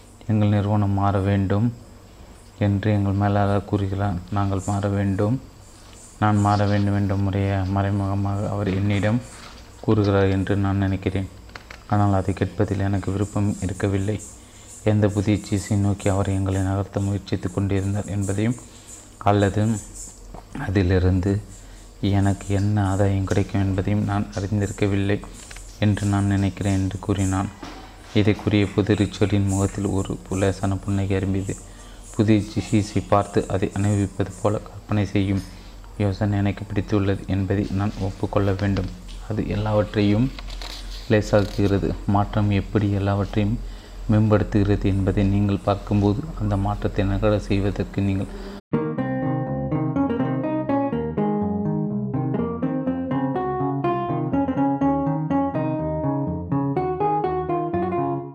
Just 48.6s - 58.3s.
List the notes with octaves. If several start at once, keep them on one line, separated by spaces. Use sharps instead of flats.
D#3 A#3
C2 C4
C3 D#3
C#2
C3 D#3
F2 C#4
A#3
C3 C4
D#3
C2 D#4
A#2 C#4
D#2 A#3
D#3 G#3
F#2
D#3
C2
C3 D#3
G#3
F2 A#3
D#3 C4
F2 C4
C#3 C4
C#2 F#4
C#3
C2 F4
C3 D#3
F2 C#4
C4
C#3 C#4
D#2 C#4
D#3
F2 C#4
C3 D#3 D#4
D#2
C#3
F2
C#3
D#2 F#4
D#3 G#4
D#2 F#4
D#3 F4
F#2 F4
F#4
F4
C#3